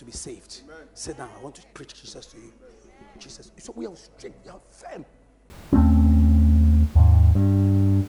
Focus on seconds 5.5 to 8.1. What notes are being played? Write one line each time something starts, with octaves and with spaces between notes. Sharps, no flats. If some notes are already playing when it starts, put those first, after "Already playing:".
D#2 A3 C4 C#4
D#2 G#2
G2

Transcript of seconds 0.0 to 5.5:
to be saved. Amen. Sit down. I want to preach Jesus to you. Jesus. So we are strict, we are firm.